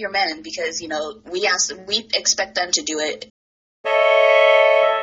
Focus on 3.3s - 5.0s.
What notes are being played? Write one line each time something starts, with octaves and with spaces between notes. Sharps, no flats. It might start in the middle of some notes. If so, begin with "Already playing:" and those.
A4 C#5 D#5 E5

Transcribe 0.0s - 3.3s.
your men because you know we ask we expect them to do it